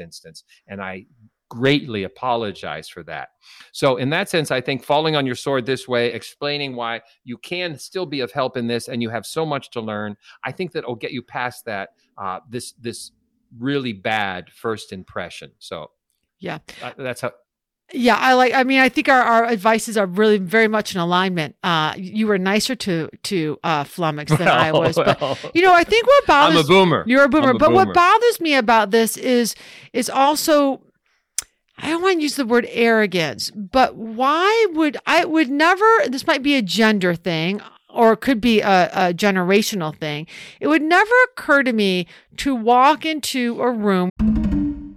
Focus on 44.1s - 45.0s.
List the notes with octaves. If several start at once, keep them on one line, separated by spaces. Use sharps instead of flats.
A3
C4
D#4
G3
D4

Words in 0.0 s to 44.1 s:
instance. And I greatly apologize for that. So, in that sense, I think falling on your sword this way, explaining why you can still be of help in this and you have so much to learn, I think that will get you past that, uh, this, this really bad first impression. So, Yeah. uh, that's how. Yeah, I like. I mean, I think our, our advices are really very much in alignment. Uh, you were nicer to to uh, Flummox than I was, but well, you know, I think what I'm bothers a boomer. You're a boomer. A but what bothers me about this is is also I don't want to use the word arrogance, but why would I would never this might be a gender thing or it could be a, a generational thing. It would never occur to me to walk into a room